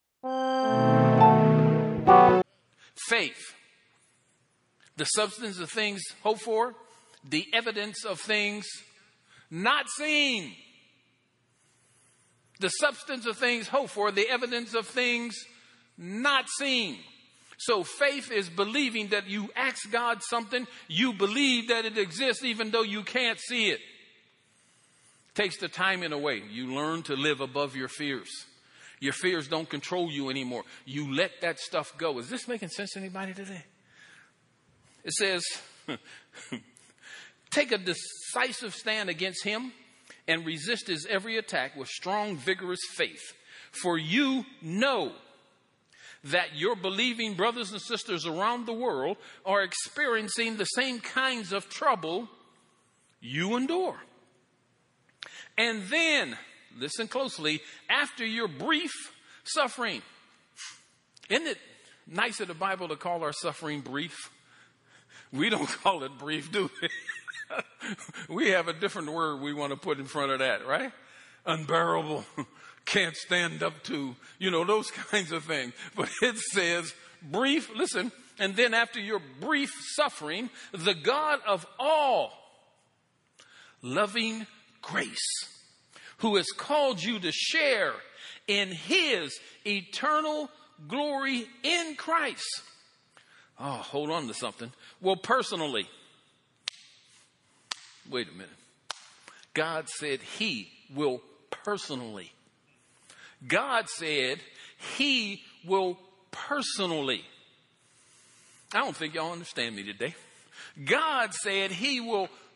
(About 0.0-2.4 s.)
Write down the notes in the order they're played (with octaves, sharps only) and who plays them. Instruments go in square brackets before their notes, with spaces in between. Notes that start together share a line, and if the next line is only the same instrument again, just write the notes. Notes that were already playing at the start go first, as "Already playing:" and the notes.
[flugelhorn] C4 [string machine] G6
[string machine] B2 D#3 [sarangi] A3
[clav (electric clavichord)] F#5 A5
[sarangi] F#3 [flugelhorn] B3 [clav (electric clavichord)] F#4 G4 F#5 [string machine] A4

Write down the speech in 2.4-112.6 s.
Faith the substance of things hoped for, the evidence of things not seen. The substance of things hoped for, the evidence of things not seen. So faith is believing that you ask God something, you believe that it exists even though you can't see it. Takes the time in a way. You learn to live above your fears. Your fears don't control you anymore. You let that stuff go. Is this making sense to anybody today? It says, take a decisive stand against him and resist his every attack with strong, vigorous faith. For you know that your believing brothers and sisters around the world are experiencing the same kinds of trouble you endure. And then, listen closely, after your brief suffering, isn't it nice of the Bible to call our suffering brief? We don't call it brief, do we? we have a different word we want to put in front of that, right? Unbearable, can't stand up to, you know, those kinds of things. But it says brief, listen, and then after your brief suffering, the God of all loving grace, who has called you to share in his eternal glory in Christ Oh, hold on to something. Well, personally, wait a minute. God said He will personally. God said He will personally. I don't think y'all understand me today. God said He will